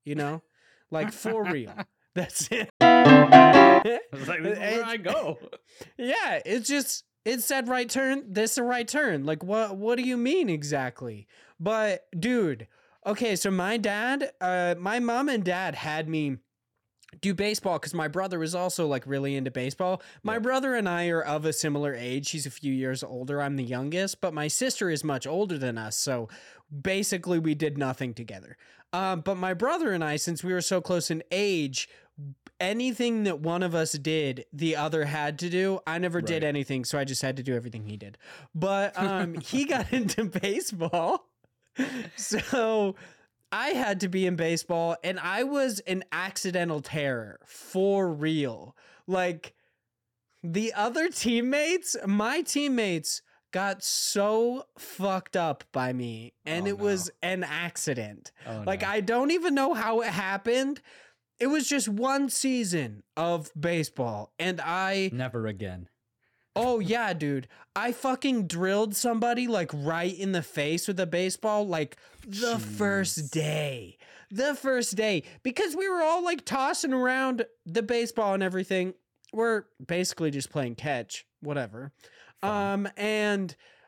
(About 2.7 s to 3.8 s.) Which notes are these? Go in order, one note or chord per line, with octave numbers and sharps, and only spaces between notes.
B3 E4 F5
D3 C4
D#3 G#3 C4 F4 E5 F#5
F#3 C#4 E4 F4 G4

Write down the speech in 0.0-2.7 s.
You know, like for real. That's it.